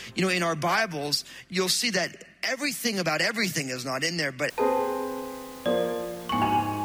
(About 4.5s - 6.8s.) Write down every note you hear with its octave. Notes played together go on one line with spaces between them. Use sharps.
C4 G#4 B4 A5
F3 A#3 C5 D5
G#2 G#5 C#6 F#7
G#5 F7